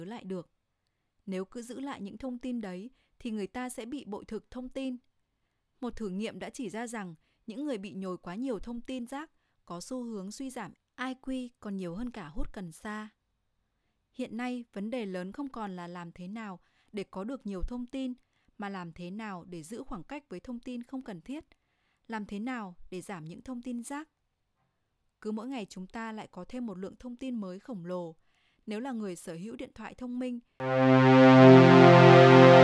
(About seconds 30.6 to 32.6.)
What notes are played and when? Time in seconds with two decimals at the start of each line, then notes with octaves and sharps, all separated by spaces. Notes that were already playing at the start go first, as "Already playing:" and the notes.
Already playing: C3
31.31 F3